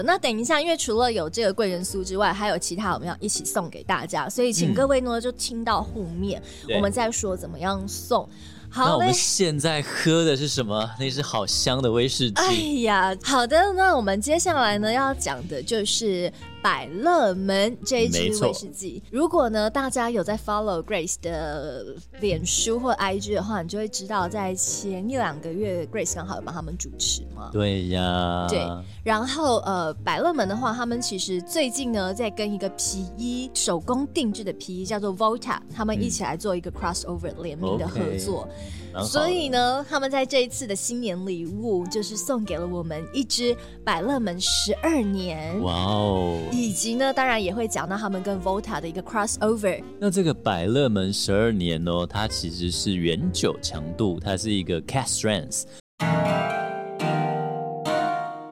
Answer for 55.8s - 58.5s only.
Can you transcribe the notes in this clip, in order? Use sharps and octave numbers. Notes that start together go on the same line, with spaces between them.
F#2 B2 E3 A3 D#5
G3 C4 G4 F5
G5
D#3 F3 A#3 B3 F4
D#4 F4 F#4 A#4